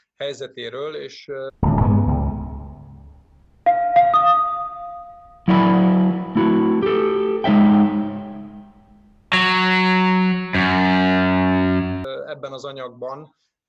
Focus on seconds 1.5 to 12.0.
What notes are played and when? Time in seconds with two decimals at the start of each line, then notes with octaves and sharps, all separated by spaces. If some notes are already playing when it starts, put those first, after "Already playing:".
1.62 D1 C#2
1.80 G2 G#3 B3
2.07 C#2
3.66 F5
3.96 F5
4.14 D#6
5.48 F#3 E4 D5 E5 A#5 B5
6.35 A3 E4 F#4
6.83 G4 A4
7.44 G#3 D#4 C#5 E5 G5
9.33 F#3
10.55 F#2